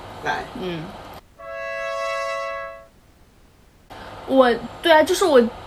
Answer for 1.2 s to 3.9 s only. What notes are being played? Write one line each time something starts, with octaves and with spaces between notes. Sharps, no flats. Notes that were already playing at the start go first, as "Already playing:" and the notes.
C#5 E5